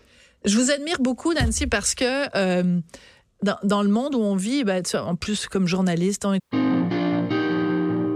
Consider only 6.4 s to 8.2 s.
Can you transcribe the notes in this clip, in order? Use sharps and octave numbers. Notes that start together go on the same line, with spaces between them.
A#2 C4 D#4
F3
F3 D4 F4
A#2
A#2 D#4 G4
F3
F3
A#2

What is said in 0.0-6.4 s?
Je vous admire beaucoup, Nancy, parce que... Euh, dans, dans, le monde où on vit, ben, tu en plus comme journaliste, on est